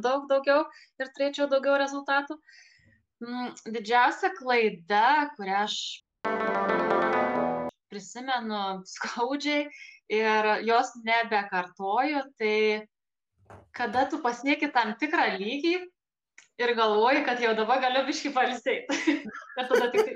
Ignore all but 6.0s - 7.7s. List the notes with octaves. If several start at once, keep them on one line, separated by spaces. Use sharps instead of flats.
G2 A3
A3
G2
G3
F2 A3
A3
F2 G3
A3
B2 B3
E2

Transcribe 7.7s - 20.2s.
prisimenu skaudžiai ir jos nebekartoju, tai kada tu pasieki tam tikrą lygį ir galvoji, kad jau dabar galiu biški palsėti. ir tada tik